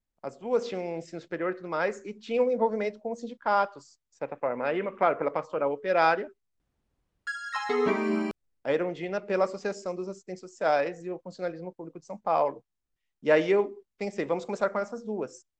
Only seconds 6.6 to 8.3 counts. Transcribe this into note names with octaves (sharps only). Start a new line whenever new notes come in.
F6 G#6
G#5 C6 E6 A#6
B3 G#4 A4
G3 A3 D#4 G4 D7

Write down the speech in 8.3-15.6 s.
a Erundina pela Associação dos Assistentes Sociais e o Funcionalismo Público de São Paulo. E aí eu pensei, vamos começar com essas duas.